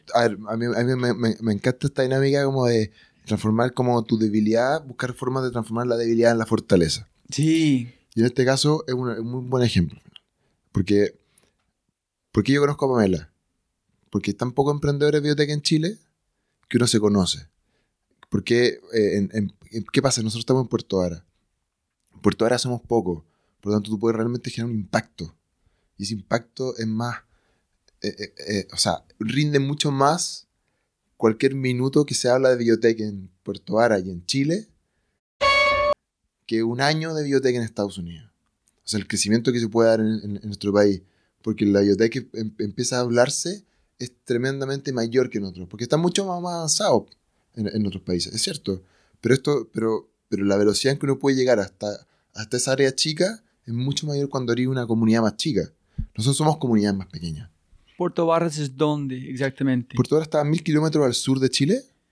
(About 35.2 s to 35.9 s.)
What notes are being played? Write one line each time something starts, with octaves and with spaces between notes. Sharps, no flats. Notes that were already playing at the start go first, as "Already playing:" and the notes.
C#5 D5
D5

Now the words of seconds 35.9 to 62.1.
que un año de biotech en Estados Unidos. O sea, el crecimiento que se puede dar en, nuestro país. Porque la biotech em- empieza a hablarse es tremendamente mayor que en otros. Porque está mucho más avanzado en, en otros países, es cierto. Pero, esto, pero, pero la velocidad en que uno puede llegar hasta, hasta esa área chica es mucho mayor cuando eres una comunidad más chica. Nosotros somos comunidades más pequeñas. Puerto Barras es dónde exactamente. Puerto Vara está a mil kilómetros al sur de Chile.